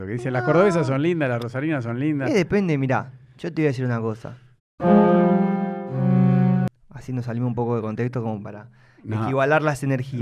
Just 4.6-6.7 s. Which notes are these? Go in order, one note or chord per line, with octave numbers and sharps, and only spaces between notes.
F3 G#3
G3
C3 F#3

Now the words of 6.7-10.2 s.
Así nos salimos un poco de contexto como para No. equivalar las energías.